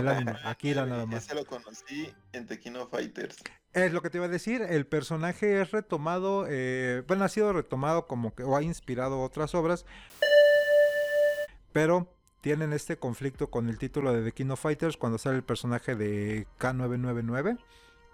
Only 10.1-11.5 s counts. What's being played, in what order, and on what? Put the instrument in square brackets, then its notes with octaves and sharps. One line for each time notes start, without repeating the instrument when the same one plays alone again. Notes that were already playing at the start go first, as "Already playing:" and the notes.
[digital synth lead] D5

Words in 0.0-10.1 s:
el anime, Akira nada más. Ese lo conocí en Tequino Fighters. Es lo que te iba a decir, el personaje es retomado, eh, bueno, ha sido retomado como que, o ha inspirado otras obras,